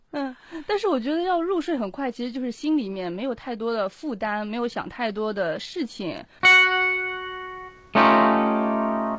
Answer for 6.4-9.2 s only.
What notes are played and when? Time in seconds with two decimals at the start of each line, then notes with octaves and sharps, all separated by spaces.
6.43 F#4 F#5
7.95 A3 C#4 D#4 F4 G4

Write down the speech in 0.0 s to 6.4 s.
嗯，但是我觉得要入睡很快，其实就是心里面没有太多的负担，没有想太多的事情，